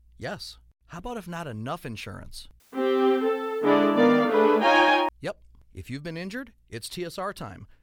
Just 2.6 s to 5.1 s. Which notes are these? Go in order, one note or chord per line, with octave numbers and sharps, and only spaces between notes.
C4 G4
A4
D3 G#3 D4 E4 D5
D#3 B3 A#4 D5 F5
A3 D4 G#4 B4
D#4 F4 C#5 G5 G#5 A#5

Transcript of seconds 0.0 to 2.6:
Yes. How about if not enough insurance?